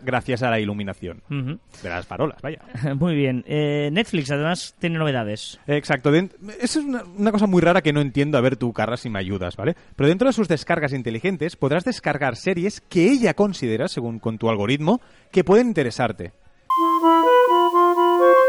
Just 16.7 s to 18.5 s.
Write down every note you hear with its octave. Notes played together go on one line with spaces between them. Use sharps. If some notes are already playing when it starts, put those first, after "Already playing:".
Already playing: C6
E4
E4 B5
B4
C6
F4 B5
F4 C6
F4 B5
C5 C#6
C6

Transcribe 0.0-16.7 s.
gracias a la iluminación de las farolas, vaya. Muy bien. Eh, Netflix, además, tiene novedades. Exacto. Eso es una, una cosa muy rara que no entiendo. A ver, tú, Carras, si me ayudas, ¿vale? Pero dentro de sus descargas inteligentes podrás descargar series que ella considera, según con tu algoritmo, que pueden interesarte.